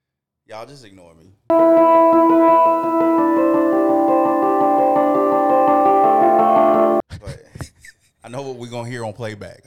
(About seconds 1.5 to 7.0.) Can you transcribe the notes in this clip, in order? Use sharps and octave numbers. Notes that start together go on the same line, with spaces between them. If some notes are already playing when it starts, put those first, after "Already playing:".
Already playing: E4 E5
B4
E4
E5
E4
B4
E4
E5
E4
B4
D4
C5
D4
G4
D4
C5
D4
G4
D4
C5
D4
G4
D4
C5
D4
G4
A3
F4
A3
D4
A3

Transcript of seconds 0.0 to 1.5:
Y'all just ignore me,